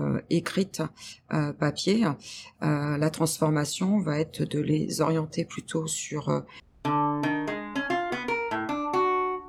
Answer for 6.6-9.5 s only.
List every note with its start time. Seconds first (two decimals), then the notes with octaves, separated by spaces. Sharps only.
6.85 D3
7.23 D#3
7.47 G#3
7.75 C#4
7.90 F4
8.12 B3
8.28 A#4
8.51 A2
8.69 D4
8.93 F#4